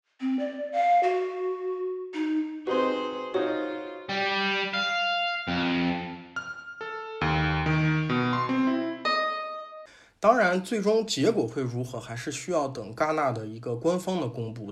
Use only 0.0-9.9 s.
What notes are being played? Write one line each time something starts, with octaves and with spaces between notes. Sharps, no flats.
C4
D5
F5
F#4
D#4
C4 D#4 F#4 G#4 B4 C5 C6
D#4 F4 F#4 C5 C#5
G3
F5
F2
F6
A4
D#2
D#3
B2
C6
C4
E4
D#5